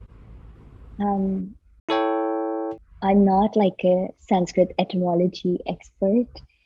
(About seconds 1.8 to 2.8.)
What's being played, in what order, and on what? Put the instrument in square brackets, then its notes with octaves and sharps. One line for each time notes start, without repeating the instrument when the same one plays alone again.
[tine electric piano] E4 A4 C#5 G5